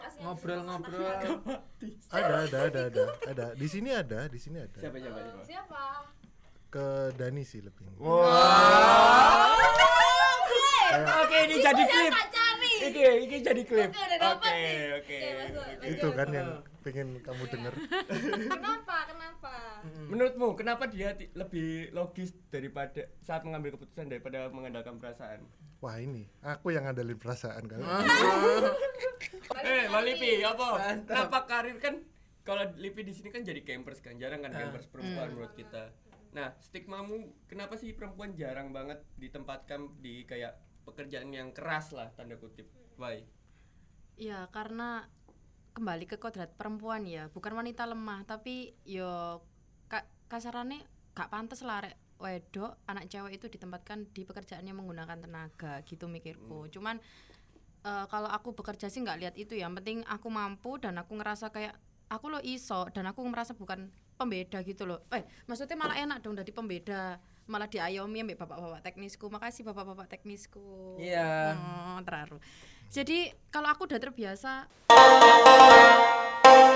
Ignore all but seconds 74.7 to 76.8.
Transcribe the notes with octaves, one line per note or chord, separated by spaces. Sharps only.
A#3
C4
A#3
C4
C4
A#3
C4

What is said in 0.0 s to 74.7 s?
ngobrol-ngobrol. Ada, ada, ada, ada, ada. Di sini ada, di sini ada. siapa siapa siapa Siapa? Ke Dani sih lebih. oke ini jadi klip Oke, ini jadi klip. Oke, udah dapat Oke, nih. oke. Oke, masuk. oke. Itu kan yang pengen kamu denger. Kenapa? Kenapa? Menurutmu kenapa dia lebih logis daripada saat mengambil keputusan daripada mengandalkan perasaan? Wah ini, aku yang ngandelin perasaan kan. Eh, Mbak Lipi, apa? Kenapa karir kan kalau Lipi di sini kan jadi campers kan, jarang kan Ah. campers perempuan menurut kita. Nah, stigmamu kenapa sih perempuan jarang banget ditempatkan di kayak pekerjaan yang keras lah tanda kutip. Why? Ya karena kembali ke kodrat perempuan ya, bukan wanita lemah, tapi yo ka kasarannya gak pantas lah rek wedok anak cewek itu ditempatkan di pekerjaan yang menggunakan tenaga gitu mikirku. Cuman eh, kalau aku bekerja sih nggak lihat itu ya, yang penting aku mampu dan aku ngerasa kayak aku lo iso dan aku merasa bukan pembeda gitu loh. Eh, maksudnya malah enak dong dari pembeda malah diayomi ambek bapak-bapak teknisku. Makasih bapak-bapak teknisku. Iya. Oh, terharu. Jadi kalau aku udah terbiasa